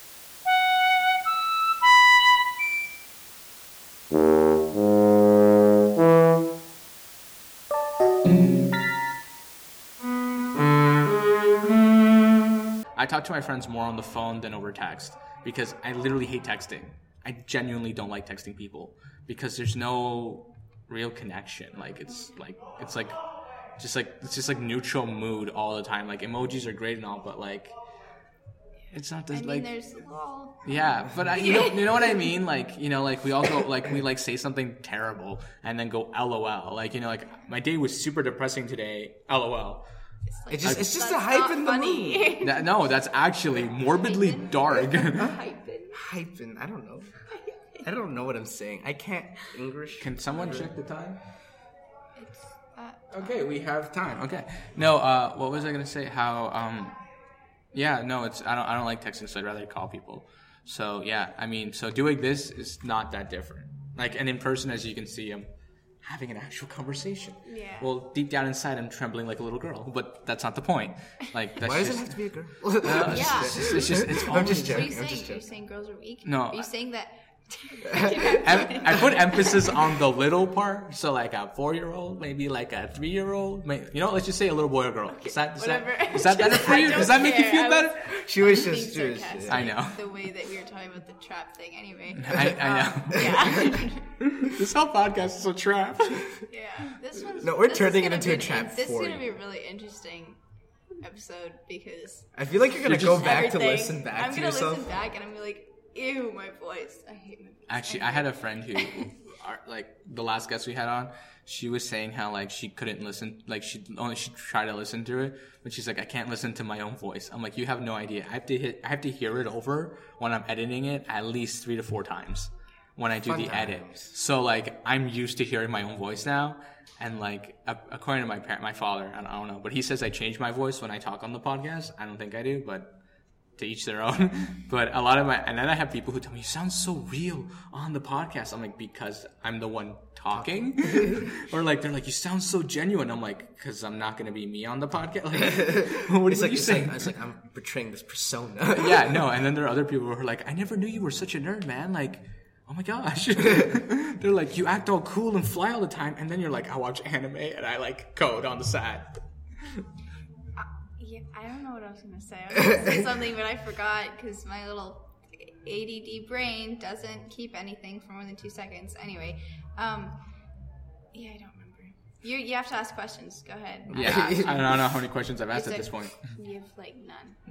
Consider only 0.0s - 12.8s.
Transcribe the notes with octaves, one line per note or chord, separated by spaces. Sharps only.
F#5
E6
B5
D7
D#2
G#2
E3
D5 A5
F#4 D#5
C3 F3 F#3 C#4
A#5 F6 A6 B6
B3
D3
G#3
A3